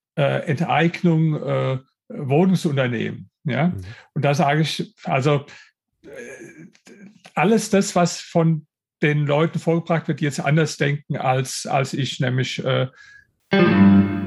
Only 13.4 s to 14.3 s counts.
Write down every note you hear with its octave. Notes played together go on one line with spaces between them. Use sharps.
G3
F3
A2
G2